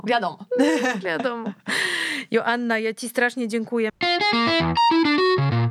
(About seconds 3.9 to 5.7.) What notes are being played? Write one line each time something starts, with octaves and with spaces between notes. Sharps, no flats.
F4
G#4
A#3
E4
E2
A#5
E4
D4
F#4
C#3
A#2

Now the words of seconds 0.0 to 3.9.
Wiadomo. wiadomo. Joanna, ja ci strasznie dziękuję.